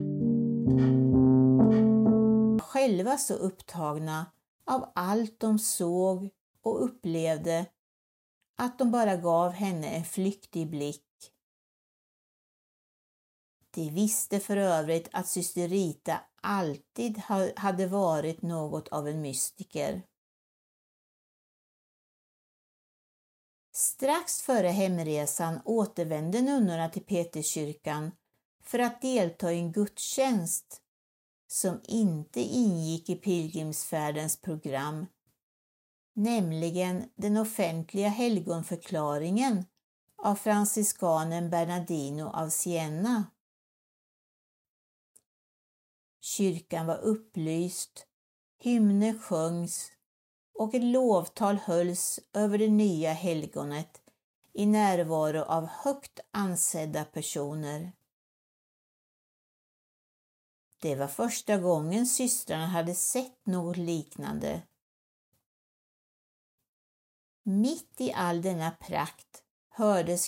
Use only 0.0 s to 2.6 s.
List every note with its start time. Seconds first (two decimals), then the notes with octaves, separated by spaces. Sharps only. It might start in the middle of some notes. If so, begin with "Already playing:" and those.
Already playing: D3 G3
0.19 A#3
0.66 C3
1.12 C3
1.59 A3
2.06 A3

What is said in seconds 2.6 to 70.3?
själva så upptagna av allt de såg och upplevde att de bara gav henne en flyktig blick. De visste för övrigt att syster Rita alltid hade varit något av en mystiker. Strax före hemresan återvände nunnorna till Peterskyrkan för att delta i en gudstjänst som inte ingick i pilgrimsfärdens program, nämligen den offentliga helgonförklaringen av franciskanen Bernardino av Siena. Kyrkan var upplyst, hymner sjöngs och ett lovtal hölls över det nya helgonet i närvaro av högt ansedda personer. Det var första gången systrarna hade sett något liknande. Mitt i all denna prakt hördes